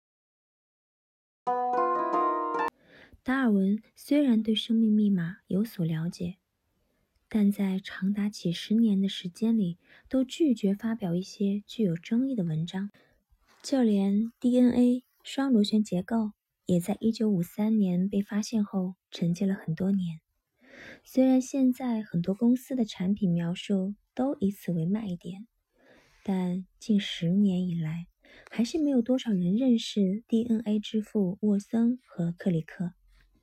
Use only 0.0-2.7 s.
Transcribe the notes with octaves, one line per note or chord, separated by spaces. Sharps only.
B3
F4 B4
E4 D#5
D#4 F4 A#4 D#5
A#4 A5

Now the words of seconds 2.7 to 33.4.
达尔文虽然对生命密码有所了解，但在长达几十年的时间里都拒绝发表一些具有争议的文章，就连 DNA 双螺旋结构。也在一九五三年被发现后沉寂了很多年。虽然现在很多公司的产品描述都以此为卖点，但近十年以来，还是没有多少人认识 DNA 之父沃森和克里克。